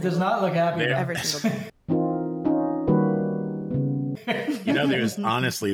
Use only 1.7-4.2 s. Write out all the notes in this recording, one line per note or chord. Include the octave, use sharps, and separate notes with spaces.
E3 C4 D#4 F4 A#4
C#4 D#4 F4
D#3 G3 A#3 F#4 G4 B4
C#3 B3